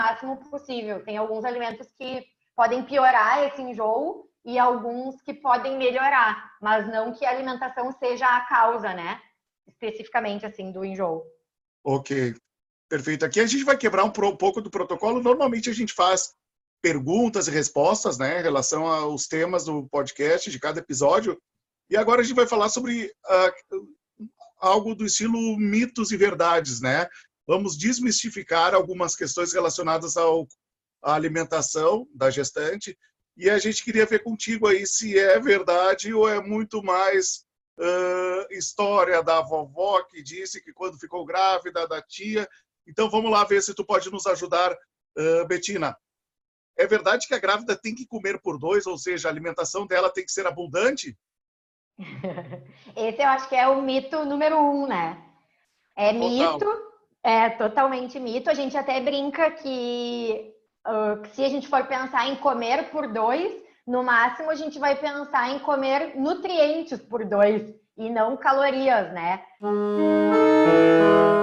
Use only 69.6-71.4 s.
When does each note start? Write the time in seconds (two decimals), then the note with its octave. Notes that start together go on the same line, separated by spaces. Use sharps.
69.63 G#3
69.97 D#4
70.32 A4
70.65 E3
71.00 G#3